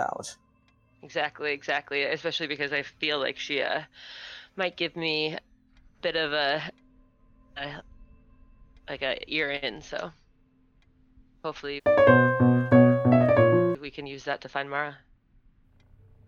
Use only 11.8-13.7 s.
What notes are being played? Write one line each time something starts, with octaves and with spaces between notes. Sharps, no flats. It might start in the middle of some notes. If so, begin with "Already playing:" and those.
D5
C#5
B2 C5
B2
B2 C#5
B2
E5
D#5
D5
A#2 C#5
F3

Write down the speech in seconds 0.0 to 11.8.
out. Exactly, exactly. Especially because I feel like she uh, might give me a bit of a, a like a ear in. So hopefully